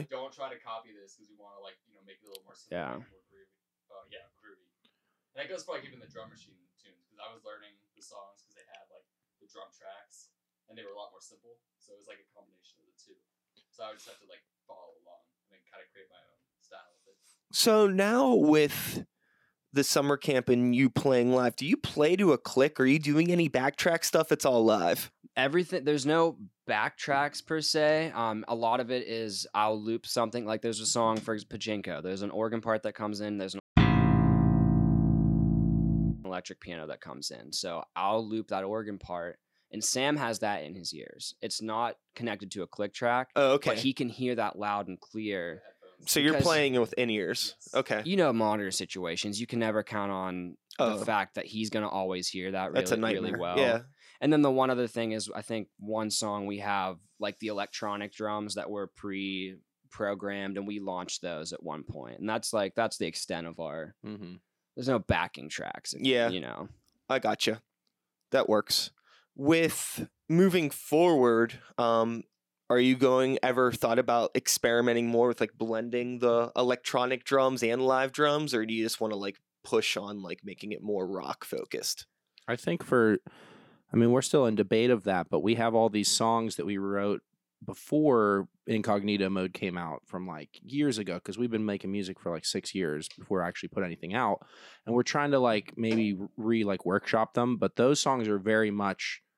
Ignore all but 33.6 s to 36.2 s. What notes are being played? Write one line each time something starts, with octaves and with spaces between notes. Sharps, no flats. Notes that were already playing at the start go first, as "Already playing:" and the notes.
A1 G#2 C3